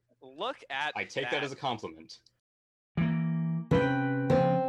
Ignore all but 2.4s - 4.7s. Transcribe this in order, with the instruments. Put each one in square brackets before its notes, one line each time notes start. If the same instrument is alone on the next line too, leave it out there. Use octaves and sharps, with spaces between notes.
[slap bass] E3 A#3
[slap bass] C3 C4 C#4 [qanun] B4 G5
[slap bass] C#3 F3 B3 [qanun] C4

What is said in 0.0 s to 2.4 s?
look at. I take that as a compliment.